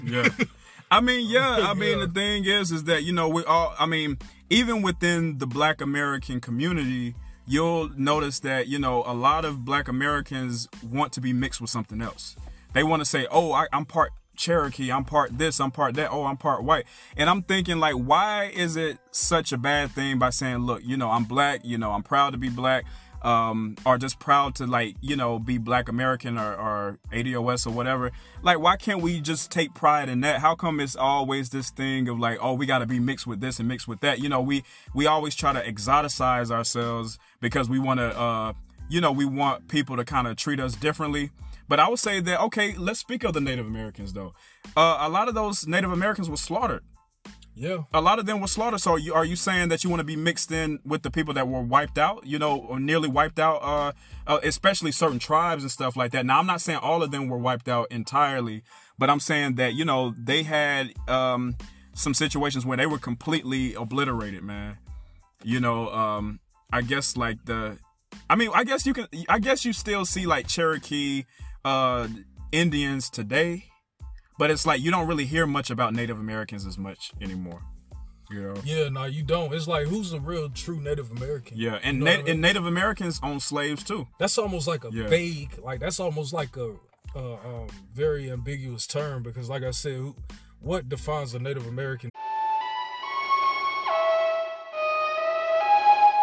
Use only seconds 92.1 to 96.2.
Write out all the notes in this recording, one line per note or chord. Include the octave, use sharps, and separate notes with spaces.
A5
B5
C#6
C#6
E5
D#5
E5
G#5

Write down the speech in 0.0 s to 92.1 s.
Yeah. I mean, yeah. I mean, Yeah. the thing is, is that you know we all. I mean, even within the Black American community, you'll notice that you know a lot of Black Americans want to be mixed with something else. They want to say, "Oh, I, I'm part Cherokee. I'm part this. I'm part that. Oh, I'm part white." And I'm thinking, like, why is it such a bad thing by saying, "Look, you know, I'm black. You know, I'm proud to be black." um, or just proud to like, you know, be black American or, or ADOS or whatever. Like, why can't we just take pride in that? How come it's always this thing of like, oh, we got to be mixed with this and mixed with that? You know, we, we always try to exoticize ourselves because we want to, uh, you know, we want people to kind of treat us differently. But I would say that, okay, let's speak of the Native Americans though. Uh, a lot of those Native Americans were slaughtered Yeah. a lot of them were slaughtered. So you, are you saying that you want to be mixed in with the people that were wiped out, you know, or nearly wiped out, uh, uh, especially certain tribes and stuff like that? Now, I'm not saying all of them were wiped out entirely, but I'm saying that, you know, they had, um, some situations where they were completely obliterated, man. You know, um, I guess like the, I mean, I guess you can, I guess you still see like Cherokee, uh, Indians today, but it's like you don't really hear much about Native Americans as much anymore. You know? Yeah, no, you don't. It's like who's a real true Native American? Yeah, and You know Na- I mean? and Native Americans own slaves too. That's almost like a Yeah. vague, like that's almost like a, a um, very ambiguous term because, like I said, who, what defines a Native American?